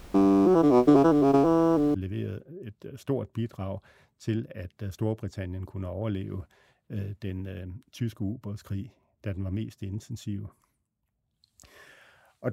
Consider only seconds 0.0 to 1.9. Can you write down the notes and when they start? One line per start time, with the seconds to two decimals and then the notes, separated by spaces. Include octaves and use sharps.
0.14 G2
0.47 F#3
0.55 E3
0.63 D3
0.71 B2
0.87 D3
0.95 C#3
1.04 E3
1.12 D3
1.23 C#3
1.33 C#3
1.45 E3
1.77 D3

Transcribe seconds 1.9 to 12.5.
leverede et øh, stort bidrag til, at øh, Storbritannien kunne overleve øh, den øh, tyske ubådskrig, da den var mest intensiv. Og